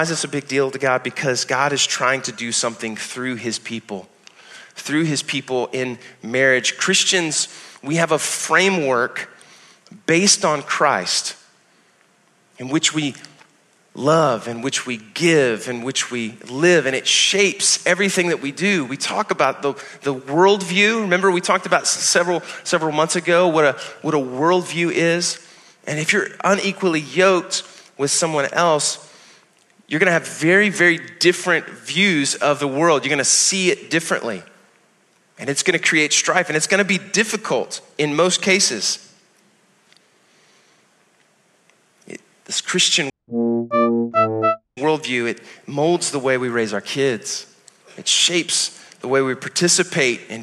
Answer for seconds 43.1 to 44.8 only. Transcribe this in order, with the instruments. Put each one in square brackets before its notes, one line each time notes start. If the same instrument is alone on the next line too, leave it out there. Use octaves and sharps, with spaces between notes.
[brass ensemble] A#2
[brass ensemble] A#2 [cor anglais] D5
[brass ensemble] A2 [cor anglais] E5
[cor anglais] E5